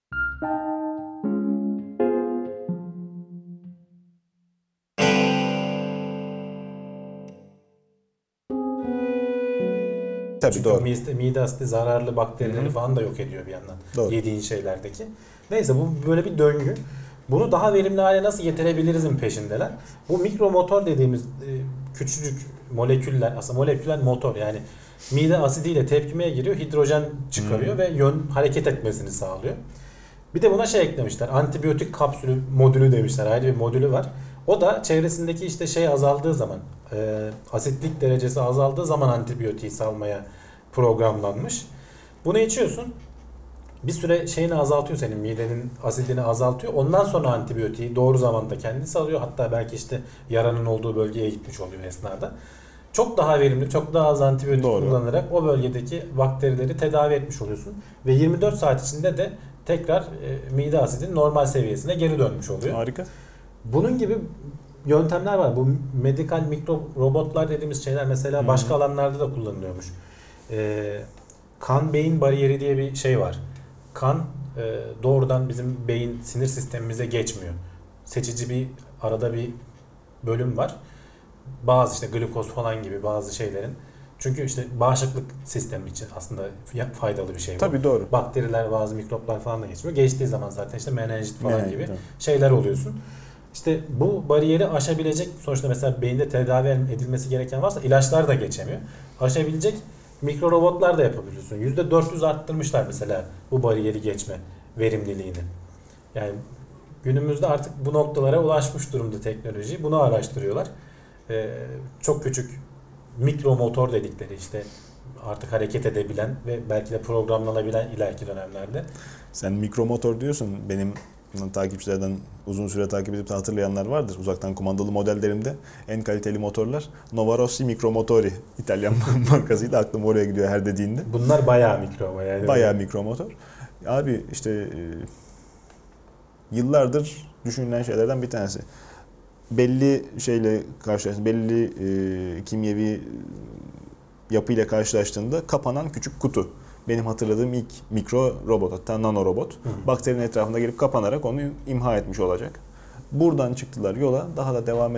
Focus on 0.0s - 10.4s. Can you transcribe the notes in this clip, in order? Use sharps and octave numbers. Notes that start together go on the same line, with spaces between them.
C2 F6
D#4 D#5 G5 A5
G#3 C#4 F4
B3 F4 G#4 C5
F3
G2 D3 F3 C4 B4 G5
C4 C#4 G#4
B3 C4 B4
F#3 A3